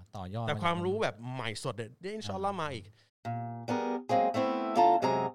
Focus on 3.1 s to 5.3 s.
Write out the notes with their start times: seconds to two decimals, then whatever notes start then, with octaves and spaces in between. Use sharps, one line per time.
3.25 A#2
3.68 G3 B3 G#4 A#4
4.09 F#3 G#3 A#3 C4 G#4
4.34 A3 B3 C4 E4
4.76 D3 F4 A4 A5 A#5
5.02 F#2 C3 F#3 G#3 G#4 A#5